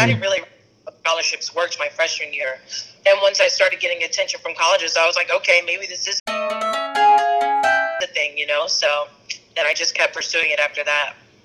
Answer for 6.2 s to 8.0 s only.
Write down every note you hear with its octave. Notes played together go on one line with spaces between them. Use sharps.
A3 D#5
A3
E5
C#4
G#4 F5
G#4
C#4
E4 G5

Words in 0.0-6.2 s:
mm-hmm. I didn't really scholarships worked my freshman year. And once I started getting attention from colleges, I was like, okay, maybe this is